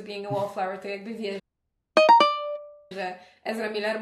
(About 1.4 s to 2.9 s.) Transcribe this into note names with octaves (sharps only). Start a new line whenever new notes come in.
D#5
A#5
D5